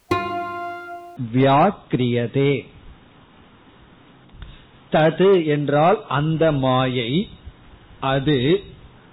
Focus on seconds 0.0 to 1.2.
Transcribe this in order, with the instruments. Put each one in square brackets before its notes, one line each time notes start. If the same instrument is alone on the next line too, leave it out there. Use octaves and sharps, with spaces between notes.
[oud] F4 [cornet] F5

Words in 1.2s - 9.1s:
வியாக்கிரியதே. தது என்றால் அந்த மாயை அது